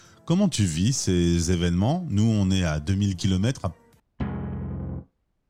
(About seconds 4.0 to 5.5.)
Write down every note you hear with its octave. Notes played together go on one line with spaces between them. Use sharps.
C2 F2 G#3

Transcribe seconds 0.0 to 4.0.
Comment tu vis ces événements? Nous, on est à 2000 km à